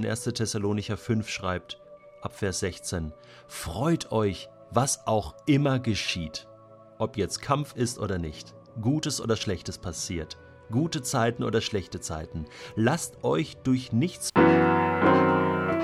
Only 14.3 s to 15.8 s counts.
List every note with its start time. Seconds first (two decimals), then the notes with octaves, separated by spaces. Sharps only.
14.36 F#2 E3 B3 F#4
15.02 F#2 D#3 F#3 C4
15.68 E4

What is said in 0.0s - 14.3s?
1. Thessalonicher 5 schreibt, ab Vers 16, Freut euch, was auch immer geschieht, ob jetzt Kampf ist oder nicht, Gutes oder Schlechtes passiert gute Zeiten oder schlechte Zeiten. Lasst euch durch nichts